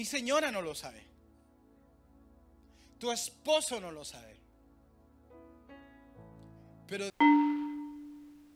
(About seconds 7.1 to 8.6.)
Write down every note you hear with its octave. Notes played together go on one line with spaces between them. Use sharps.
D4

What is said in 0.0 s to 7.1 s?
señora no lo sabe. Tu esposo no lo sabe. Pero